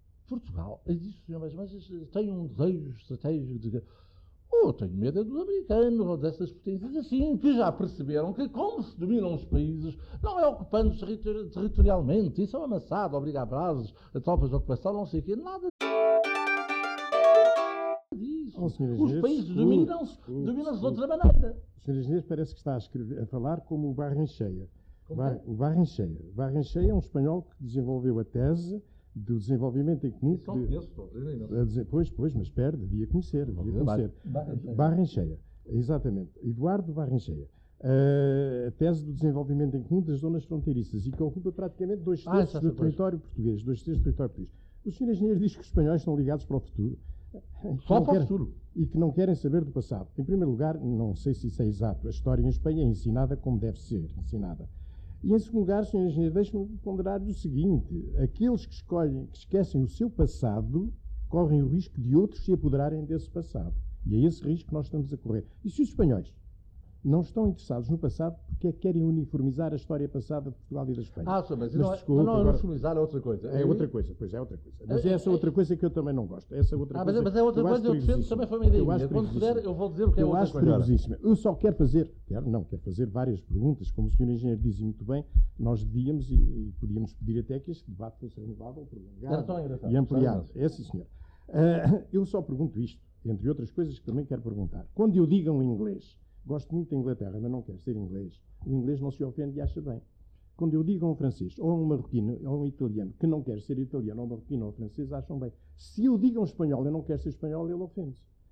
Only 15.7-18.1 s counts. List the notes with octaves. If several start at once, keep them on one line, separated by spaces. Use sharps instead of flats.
A3 C#4 E4 G4
D4 G4 G5
A5
G5
F5
D4 G4 G5
F5
D5
A#3 E4 G4 D5
C#5
A4
A#4
A#3 E4 G4 C#5